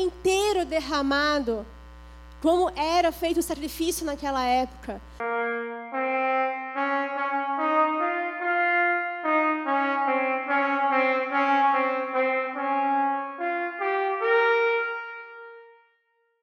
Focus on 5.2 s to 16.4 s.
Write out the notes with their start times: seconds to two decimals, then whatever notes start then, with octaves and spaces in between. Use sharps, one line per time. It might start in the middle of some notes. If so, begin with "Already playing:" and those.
Already playing: A#3
5.93 C4
6.76 C#4
7.17 C#4
7.58 D#4
8.00 F4
8.41 F4
9.24 D#4
9.66 C#4
10.07 C4
10.48 C#4
10.91 C4
11.32 C#4
11.73 C4
12.14 C4
12.56 C#4
13.39 F4
13.80 G4
14.22 A#4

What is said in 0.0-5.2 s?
inteiro derramado, como era feito o sacrifício naquela época.